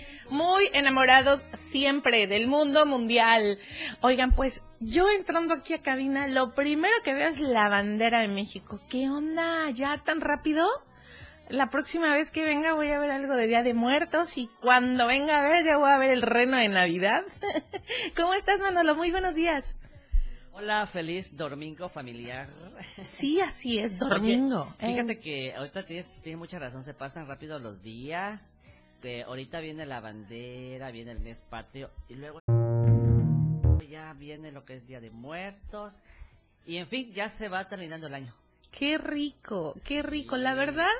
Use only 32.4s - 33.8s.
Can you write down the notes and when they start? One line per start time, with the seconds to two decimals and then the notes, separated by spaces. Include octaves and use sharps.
32.48 A#2
32.84 A1 A2
33.04 E1 D2
33.19 D#3
33.63 D#2 A#2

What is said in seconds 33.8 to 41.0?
ya viene lo que es Día de Muertos. Y en fin, ya se va terminando el año. Qué rico, qué rico. La verdad